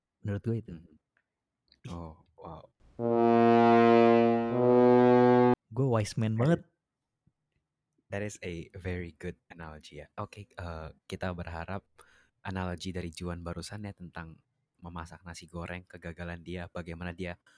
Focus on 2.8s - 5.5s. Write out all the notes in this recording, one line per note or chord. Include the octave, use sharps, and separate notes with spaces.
A#2
B2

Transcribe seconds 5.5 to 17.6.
Gue wise man That banget. that is a very good analogy ya. Oke, eh, kita berharap analogi dari Juan barusan ya tentang memasak nasi goreng, kegagalan dia, bagaimana dia